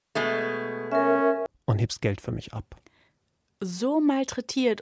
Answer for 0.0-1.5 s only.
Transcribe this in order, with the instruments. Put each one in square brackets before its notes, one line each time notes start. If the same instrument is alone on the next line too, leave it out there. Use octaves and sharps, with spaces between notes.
[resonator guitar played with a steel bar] B2 G#3 A3
[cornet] C#4 [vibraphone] A#4 E5